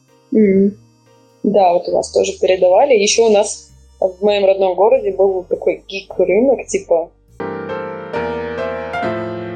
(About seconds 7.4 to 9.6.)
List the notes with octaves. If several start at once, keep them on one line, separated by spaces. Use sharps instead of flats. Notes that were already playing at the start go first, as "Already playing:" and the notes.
Already playing: G2 E3 A3 C4 G4 A#4
A4 C5
E2 E3 A#3 A#4 D5
C5 E5
F5
A2 F3 A3 C5 E5